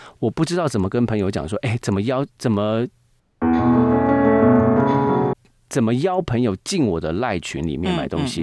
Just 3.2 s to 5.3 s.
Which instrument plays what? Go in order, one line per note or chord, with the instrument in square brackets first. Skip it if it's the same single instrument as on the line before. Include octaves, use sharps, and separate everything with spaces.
[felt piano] E2
B2
A3
C#4
C#4
A3
B2
B2
C#3
C#3
F#3